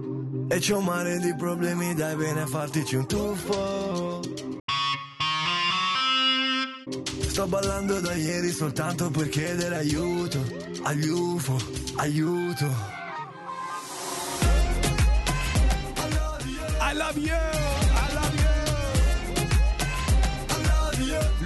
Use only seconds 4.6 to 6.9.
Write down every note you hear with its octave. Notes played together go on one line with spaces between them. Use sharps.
C#3
D#3
F3
F#3
C4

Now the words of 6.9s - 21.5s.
Sto ballando da ieri soltanto per chiedere aiuto. Agli UFO, aiuto. I love you! I love you! I love you.